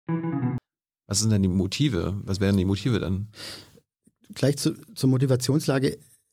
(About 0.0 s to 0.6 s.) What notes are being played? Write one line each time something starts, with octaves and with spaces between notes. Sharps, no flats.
E3
E3
C#3
B2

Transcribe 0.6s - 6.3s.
Was sind denn die Motive? Was wären die Motive dann? Gleich zu, zur Motivationslage.